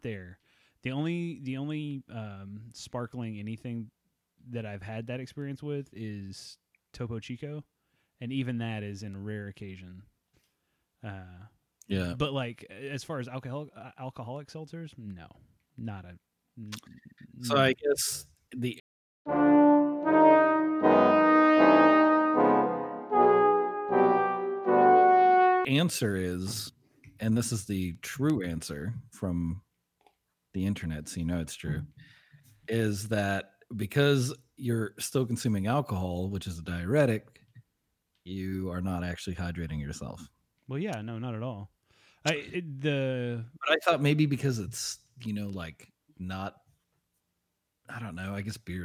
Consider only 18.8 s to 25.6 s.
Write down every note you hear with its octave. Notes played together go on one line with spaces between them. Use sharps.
D2 D3 F3 D4
G2 D3 F3 D#4
F#2 D#3 G#3 B3 D#4
G2 E3 A3 C4
F2 C#3 F3 G#3 B3
B1 B2 F#3 B3 G#4
C2 B2 F#3 B3 G4
D2 D3 G3 B3 F#4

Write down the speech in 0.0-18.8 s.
there. The only the only um, sparkling anything that I've had that experience with is Topo Chico, and even that is in rare occasion. Uh, Yeah. but like as far as alcoholic uh, alcoholic seltzers, no, not a. So I guess the